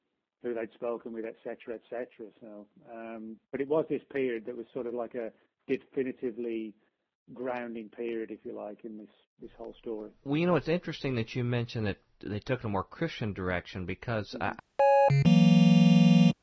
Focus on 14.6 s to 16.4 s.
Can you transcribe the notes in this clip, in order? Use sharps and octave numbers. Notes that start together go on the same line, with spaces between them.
C#5 G#5
C#3
E3 F#3 A#3